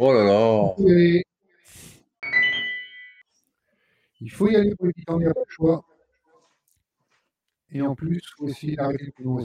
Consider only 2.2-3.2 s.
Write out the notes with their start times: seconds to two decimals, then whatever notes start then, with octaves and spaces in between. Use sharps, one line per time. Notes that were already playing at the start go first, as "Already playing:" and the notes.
2.23 C#7
2.33 B6
2.43 F#7
2.53 G7